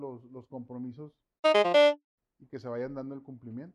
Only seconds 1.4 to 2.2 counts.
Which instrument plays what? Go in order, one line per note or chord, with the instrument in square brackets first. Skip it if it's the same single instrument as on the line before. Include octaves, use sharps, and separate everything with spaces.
[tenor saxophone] D#4
G#3
F3
D4